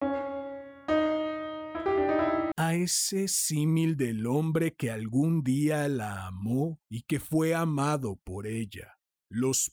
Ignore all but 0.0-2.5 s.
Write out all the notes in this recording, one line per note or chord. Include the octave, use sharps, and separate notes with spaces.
C#4
D#4
E4
G4
D4
D#4
E4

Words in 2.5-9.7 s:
a ese símil del hombre que algún día la amó y que fue amado por ella. Los